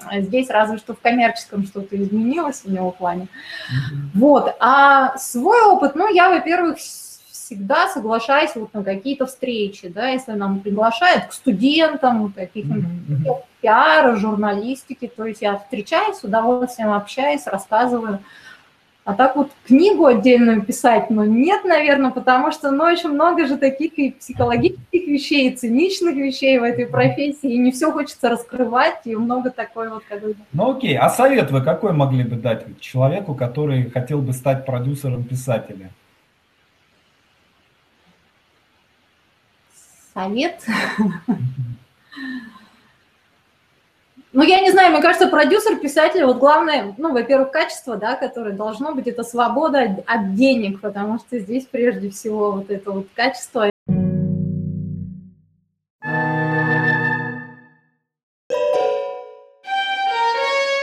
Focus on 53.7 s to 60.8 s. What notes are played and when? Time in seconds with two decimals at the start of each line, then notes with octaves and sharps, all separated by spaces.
53.89 G1 D#3 F#3
56.04 B2 D#3 B3 A5
58.50 B4 C5 D5 B5
58.73 A4 B4 C#5 F#5 B5
59.66 G5
60.09 A#4
60.38 C#5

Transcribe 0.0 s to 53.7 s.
здесь разве что в коммерческом что-то изменилось в него плане. Вот. А свой опыт, ну, я, во-первых, всегда соглашаюсь вот на какие-то встречи, да, если нам приглашают к студентам, каких-нибудь пиара, журналистики, то есть я встречаюсь, с удовольствием общаюсь, рассказываю, а так вот книгу отдельную писать, ну, нет, наверное, потому что, ну, очень много же таких и психологических вещей, и циничных вещей в этой профессии, и не все хочется раскрывать, и много такой вот как бы... Ну, окей, а совет вы какой могли бы дать человеку, который хотел бы стать продюсером писателя? Совет? Ну, я не знаю, мне кажется, продюсер, писатель, вот главное, ну, во-первых, качество, да, которое должно быть, это свобода от денег, потому что здесь прежде всего вот это вот качество,